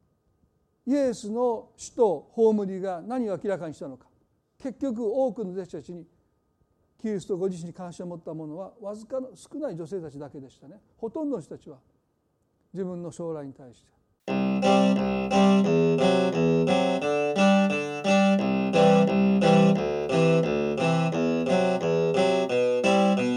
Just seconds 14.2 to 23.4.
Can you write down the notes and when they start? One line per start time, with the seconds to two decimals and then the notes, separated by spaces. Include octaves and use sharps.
14.28 C2
14.62 C3 G3 C4
14.96 C2
15.31 C3 G3 C4
15.64 E2
15.98 C3 F#3
16.33 E2
16.67 C3 F#3
17.02 D3
17.36 G3 D4
17.70 D3
18.05 G3 D4
18.39 C2
18.73 C3 E3 G3
19.08 C2
19.42 C3 E3 G3
19.76 D2
20.09 C3 E3
20.43 D2
20.78 C3 E3
21.13 E2
21.46 C3 F#3
21.81 E2
22.14 C3 F#3
22.50 B2
22.84 G3 C4 E4
23.17 B2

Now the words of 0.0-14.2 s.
イエスの死と葬りが何を明らかにしたのか。結局多くの弟子たちにキリストご自身に関心を持った者はわずかの少ない女性たちだけでしたねほとんどの人たちは自分の将来に対して